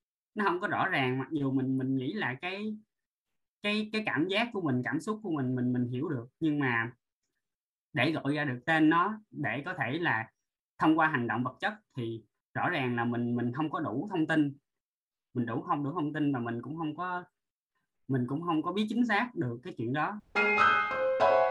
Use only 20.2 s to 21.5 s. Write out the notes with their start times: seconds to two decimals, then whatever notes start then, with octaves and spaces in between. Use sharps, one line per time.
20.35 G#3 G#5 F6 C7 D#7
20.57 G#5 D#6 E6 F#6 G6
20.91 C5
21.20 C5 C#5 E5 F#5 G#5 B5